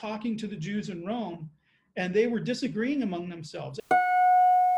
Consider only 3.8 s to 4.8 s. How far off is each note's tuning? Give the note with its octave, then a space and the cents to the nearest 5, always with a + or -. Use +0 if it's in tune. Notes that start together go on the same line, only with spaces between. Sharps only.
F#5 -25